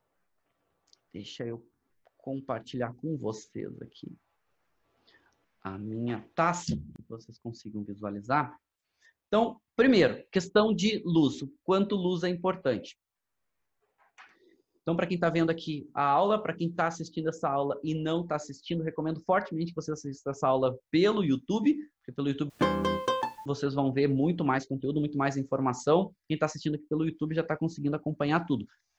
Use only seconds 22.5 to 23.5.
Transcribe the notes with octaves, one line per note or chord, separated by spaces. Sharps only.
E2 E3 G3 D4 C5
C5
C5
A5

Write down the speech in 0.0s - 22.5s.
Deixa eu compartilhar com vocês aqui a minha taça, que vocês consigam visualizar. Então, primeiro, questão de luz. Quanto luz é importante. Então, para quem está vendo aqui a aula, para quem está assistindo essa aula e não está assistindo, recomendo fortemente que você assista essa aula pelo YouTube, porque pelo YouTube